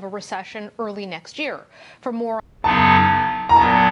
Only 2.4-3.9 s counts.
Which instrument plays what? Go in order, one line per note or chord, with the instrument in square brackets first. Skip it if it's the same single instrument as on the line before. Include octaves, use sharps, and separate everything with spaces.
[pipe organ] F#2 C#3 F#3 B3 D#4 [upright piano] A5
[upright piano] A#5
[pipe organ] A#2 F#3 B3 [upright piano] A5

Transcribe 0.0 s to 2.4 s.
a recession early next year. For more